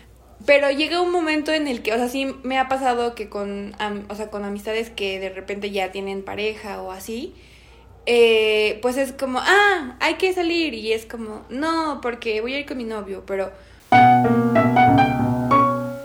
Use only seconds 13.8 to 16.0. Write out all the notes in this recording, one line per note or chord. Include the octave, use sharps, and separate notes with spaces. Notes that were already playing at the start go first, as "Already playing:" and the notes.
B2 F#5
A#3
B2 E5
F#5
C#2
G5
B2
C#4 C#6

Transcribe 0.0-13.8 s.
Pero llega un momento en el que, o sea, sí me ha pasado que con, o sea, con amistades que de repente ya tienen pareja o así, eh, pues es como, ah, hay que salir y es como, no, porque voy a ir con mi novio, pero